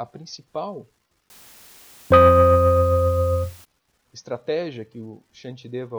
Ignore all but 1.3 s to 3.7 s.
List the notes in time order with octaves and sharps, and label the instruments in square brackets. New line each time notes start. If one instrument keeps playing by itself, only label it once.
[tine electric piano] F2 C5 D#6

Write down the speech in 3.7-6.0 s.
estratégia que o Shantideva